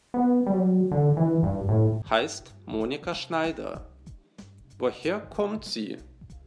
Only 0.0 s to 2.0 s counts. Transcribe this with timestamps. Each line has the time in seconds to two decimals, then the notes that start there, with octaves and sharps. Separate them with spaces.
0.14 B3
0.47 G3
0.53 F#3
0.91 D3
1.17 E3
1.43 G2
1.69 A2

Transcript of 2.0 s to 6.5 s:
heißt Monika Schneider. Woher kommt sie?